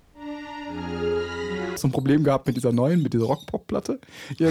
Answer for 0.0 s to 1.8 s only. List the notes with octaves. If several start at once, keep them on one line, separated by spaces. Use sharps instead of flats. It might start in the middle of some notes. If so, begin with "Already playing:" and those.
D4 A#5
F2 G#4 F6
B5 F6 A#6 B6
F#3 F4 F#4 G#4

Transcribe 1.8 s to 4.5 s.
so ein Problem gehabt mit dieser neuen, mit dieser Rock-Pop-Platte, die er